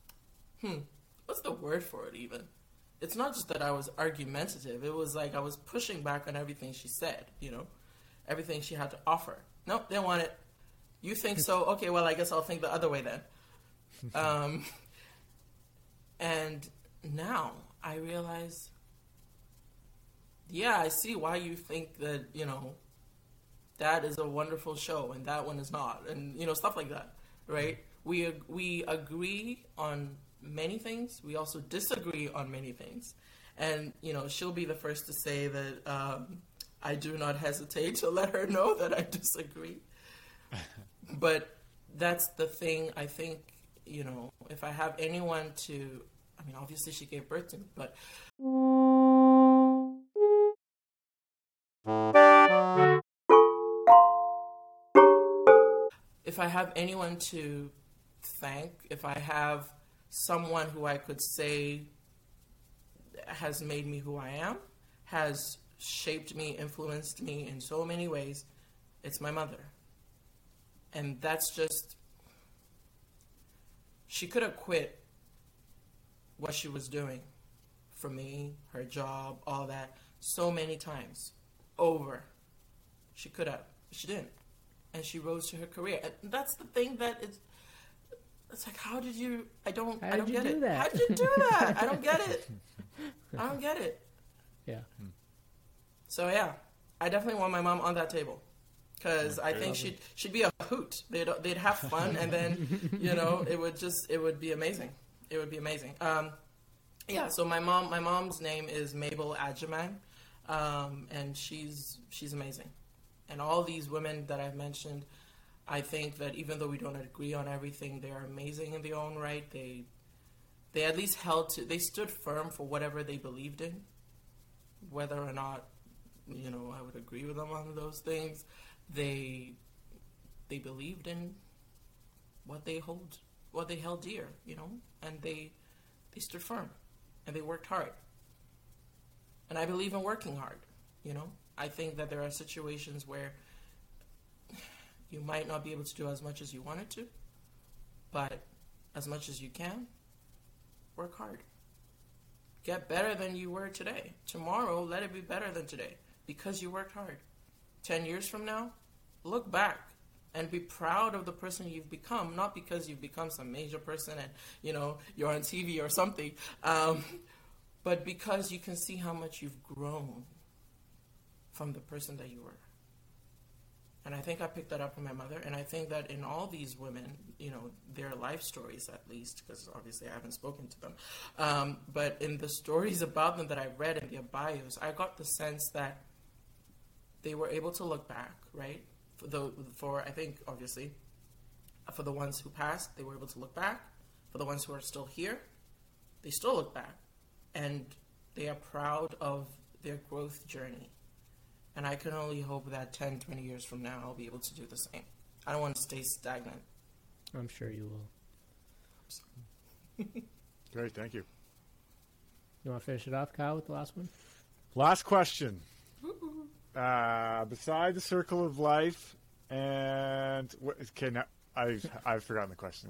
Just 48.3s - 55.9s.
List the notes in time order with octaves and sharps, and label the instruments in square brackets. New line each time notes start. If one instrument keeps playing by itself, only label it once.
[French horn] C4
G#4
[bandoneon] A2
[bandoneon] D4 G4 [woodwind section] D5
[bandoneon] F#3
[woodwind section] D3 F#4
[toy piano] F4 A4 G#5 C#6
F5 A#5 C6
D4 G4 G#4 C#5 A#5 C#6
A4 C5 G#5 D#6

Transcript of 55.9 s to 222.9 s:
if I have anyone to thank, if I have someone who I could say has made me who I am, has shaped me, influenced me in so many ways, it's my mother. And that's just, she could have quit what she was doing for me, her job, all that, so many times over. She could have, she didn't. And she rose to her career. And that's the thing that is it's like how did you I don't How I don't you get do it. that? How did you do that? I don't get it. I don't get it. Yeah. So yeah, I definitely want my mom on that table because I think she'd she'd be a hoot. They'd they'd have fun, and then you know it would just it would be amazing. It would be amazing. Um, yeah. So my mom my mom's name is Mabel Adjaman, um, and she's she's amazing. And all these women that I've mentioned, I think that even though we don't agree on everything, they are amazing in their own right. They they at least held to they stood firm for whatever they believed in, whether or not you know I would agree with them on those things. They they believed in what they hold what they held dear, you know, and they they stood firm and they worked hard. And I believe in working hard, you know. I think that there are situations where you might not be able to do as much as you wanted to, but as much as you can, work hard. Get better than you were today. Tomorrow, let it be better than today because you worked hard. 10 years from now, look back and be proud of the person you've become, not because you've become some major person and, you know, you're on TV or something, um, but because you can see how much you've grown from the person that you were. And I think I picked that up from my mother. And I think that in all these women, you know, their life stories at least, because obviously I haven't spoken to them, um, but in the stories about them that I read in their bios, I got the sense that they were able to look back, right? For the for I think obviously for the ones who passed, they were able to look back. For the ones who are still here, they still look back, and they are proud of their growth journey. And I can only hope that 10, 20 years from now, I'll be able to do the same. I don't want to stay stagnant. I'm sure you will. Great, thank you. You want to finish it off, Kyle, with the last one? Last question. Uh, beside the circle of life, and what, okay, now I've I've forgotten the question.